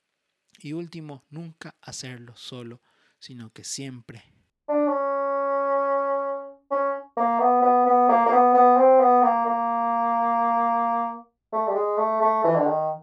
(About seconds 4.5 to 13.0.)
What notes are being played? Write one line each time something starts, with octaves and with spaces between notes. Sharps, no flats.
D4
C#4
C#4
A#3
B3
B3
B3
A#3
A#3
B3
B3
C4
B3
A#3
A#3
A3
G3
G#3
A3
A3
E3
D3
D#3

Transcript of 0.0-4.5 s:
Y último, nunca hacerlo solo, sino que siempre